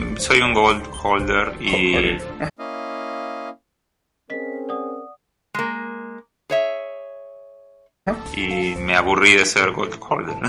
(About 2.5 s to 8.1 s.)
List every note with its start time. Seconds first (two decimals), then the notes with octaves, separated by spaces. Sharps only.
2.59 A#3 C#4 E4 D#5 F5
4.30 C4 C#4 G#4 A#4 D#5 B6
4.69 D5 F#5 D#6
5.54 G#3 A#3
6.50 G#4 C#5 E5